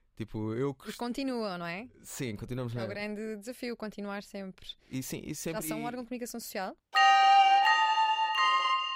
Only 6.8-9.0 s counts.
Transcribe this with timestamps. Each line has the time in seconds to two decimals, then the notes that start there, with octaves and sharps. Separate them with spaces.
6.95 G5 D#6 A#6 F7
7.65 A5 D#6 A#6 F7
8.35 C6 D#6 A#6 F7